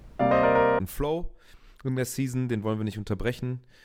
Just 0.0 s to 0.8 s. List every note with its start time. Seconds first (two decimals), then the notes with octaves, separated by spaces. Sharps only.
0.19 C3 G3 A#3 D5 F5
0.31 C5 D#5
0.43 A#4 D5
0.55 A#4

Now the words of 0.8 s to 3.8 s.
einen Flow in der Season, den wollen wir nicht unterbrechen